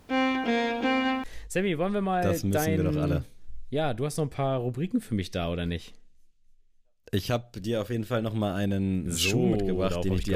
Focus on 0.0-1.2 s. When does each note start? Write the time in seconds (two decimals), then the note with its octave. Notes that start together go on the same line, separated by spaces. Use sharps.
0.10 C4
0.46 A#3
0.82 C4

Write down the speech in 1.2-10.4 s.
Sammy, wollen wir mal Das müssen dein, wir doch alle. Ja, du hast noch ein paar Rubriken für mich da, oder nicht? Ich habe dir auf jeden Fall noch mal einen so, Schuh mitgebracht, den ich dir